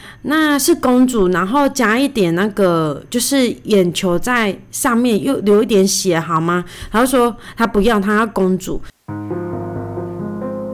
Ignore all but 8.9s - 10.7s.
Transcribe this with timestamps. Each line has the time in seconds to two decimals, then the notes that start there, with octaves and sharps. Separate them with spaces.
9.08 G#2
9.30 F3
9.52 G#1
9.75 G#1
9.97 F3
10.19 G#3
10.42 C4